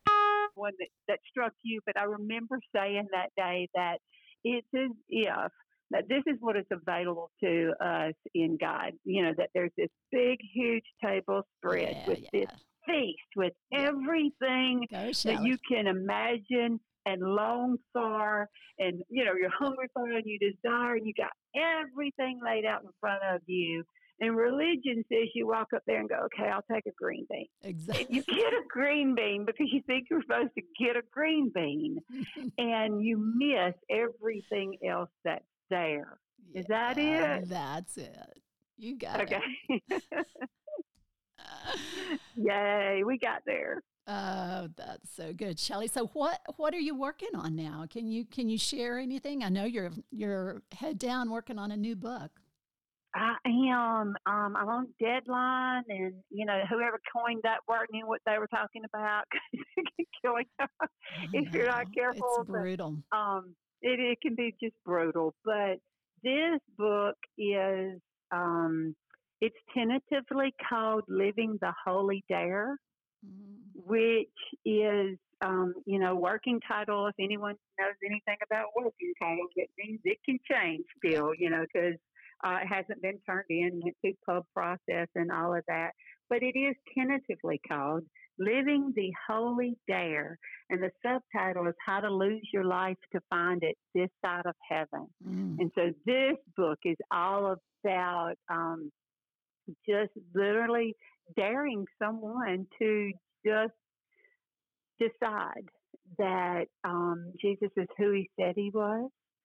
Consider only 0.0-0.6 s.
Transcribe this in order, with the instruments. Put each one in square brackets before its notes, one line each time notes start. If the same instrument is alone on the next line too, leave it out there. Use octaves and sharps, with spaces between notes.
[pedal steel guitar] G#4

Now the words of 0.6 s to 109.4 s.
one that that struck you. But I remember saying that day that it's as if that this is what is available to us in God. You know that there's this big, huge table spread yeah, with yeah. this feast with everything Go, that you can imagine and long for. And you know you're hungry for and you desire and you got everything laid out in front of you. And religion says you walk up there and go okay i'll take a green bean. Exactly you get a green bean because you think you're supposed to get a green bean. And you miss everything else that's there is that it that's it you got okay. it Yay, we got there. Oh, that's so good, Shelley. So what what are you working on now? Can you can you share anything? I know you're you're head down working on a new book. I am. Um, I'm on deadline, and you know, whoever coined that word knew what they were talking about. Killing if you're not careful, it's brutal. But, um, it it can be just brutal. But this book is um, it's tentatively called Living the Holy Dare, mm-hmm. which is, um, you know, working title. If anyone knows anything about working titles, it means it can change still, you know, because uh, it hasn't been turned in, went through pub process and all of that. But it is tentatively called Living the Holy Dare. And the subtitle is How to Lose Your Life to Find It This Side of Heaven. Mm. And so this book is all about um, just literally daring someone to just decide that um, Jesus is who he said he was